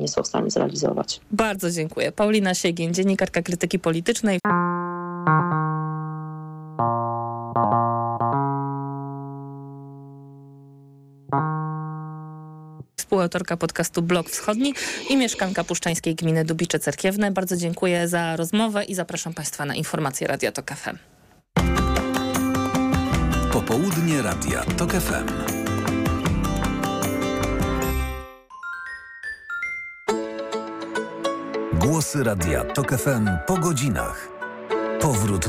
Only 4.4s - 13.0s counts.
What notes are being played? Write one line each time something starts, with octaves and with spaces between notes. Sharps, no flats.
G#3
F3
D#3
F3
D#3
A#2
A#2
G#2
A#2
A#2
C#3
C#3
D#3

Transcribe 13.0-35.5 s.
współautorka podcastu Blok Wschodni i mieszkanka puszczańskiej gminy Dubicze Cerkiewne. Bardzo dziękuję za rozmowę i zapraszam Państwa na informacje Radia Tok FM. Popołudnie Radia Tok FM. Głosy Radia TOK FM po godzinach. Powrót